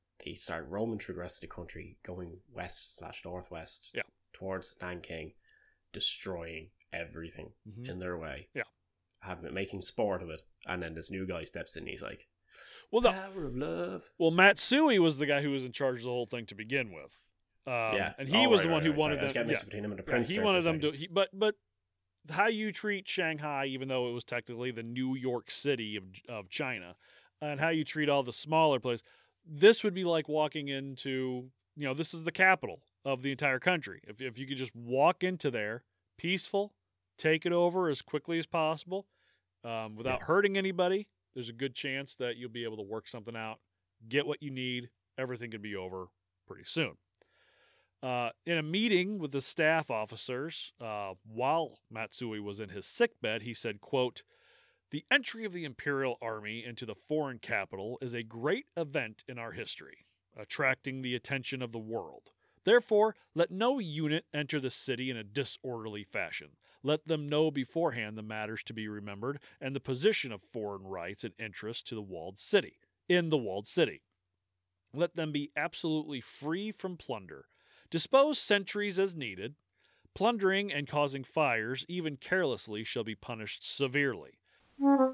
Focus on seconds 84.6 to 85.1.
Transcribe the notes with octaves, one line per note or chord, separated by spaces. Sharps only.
C#4
C4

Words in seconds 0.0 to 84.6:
they start roaming through the rest of the country, going west slash northwest, Yeah. towards Nanking, destroying everything mm-hmm. in their way. Yeah. having making sport of it, and then this new guy steps in. He's like, Well, the, "Power of love." well, Matsui was the guy who was in charge of the whole thing to begin with. Um, yeah, and he Oh, was right, the right, one who right, wanted sorry, I was them. yeah. mixed between him and the Yeah, prince. he there for a wanted them to. He, but but how you treat Shanghai, even though it was technically the New York City of of China, and how you treat all the smaller places, this would be like walking into you know this is the capital of the entire country. If if you could just walk into there, peaceful, take it over as quickly as possible, um, without Yeah. hurting anybody, there's a good chance that you'll be able to work something out, get what you need. Everything could be over pretty soon. Uh, in a meeting with the staff officers, uh, while Matsui was in his sickbed, he said, quote, The entry of the Imperial Army into the foreign capital is a great event in our history, attracting the attention of the world. Therefore, let no unit enter the city in a disorderly fashion. Let them know beforehand the matters to be remembered and the position of foreign rights and interests to the walled city, in the walled city. Let them be absolutely free from plunder. Dispose sentries as needed. Plundering and causing fires, even carelessly, shall be punished severely.